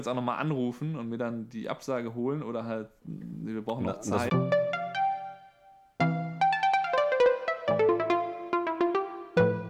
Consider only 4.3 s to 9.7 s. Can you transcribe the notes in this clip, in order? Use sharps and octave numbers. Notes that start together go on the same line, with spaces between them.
C3 F3 D5
D5
F5
G5
C3 E3 F5
G5
A5
G5
G5
F5
C5
D5
C5
B4
C5
E5
A2 E3 D5
A4
F4
E4
F4
F4
E4
F4
G4
A2 F3 B4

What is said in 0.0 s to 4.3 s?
jetzt auch noch mal anrufen und mir dann die Absage holen oder halt, wir brauchen noch das, Zeit.